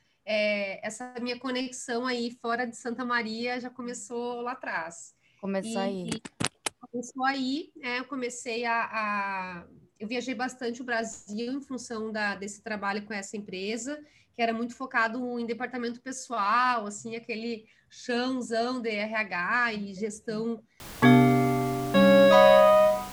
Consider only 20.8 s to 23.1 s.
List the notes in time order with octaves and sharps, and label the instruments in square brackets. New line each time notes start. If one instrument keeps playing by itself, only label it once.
[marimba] C3 B3 G#6 [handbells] D4 G4 F5
[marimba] G3 [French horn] C#4 [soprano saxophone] C#5
[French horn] D#5 [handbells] F#5 B5 D#6